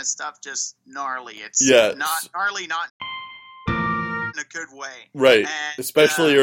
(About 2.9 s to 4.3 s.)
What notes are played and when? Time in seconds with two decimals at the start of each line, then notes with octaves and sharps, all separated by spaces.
3.02 C6
3.68 A2 E3 F3 A#4 D6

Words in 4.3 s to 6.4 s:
in a good way. right. And, Especially uh,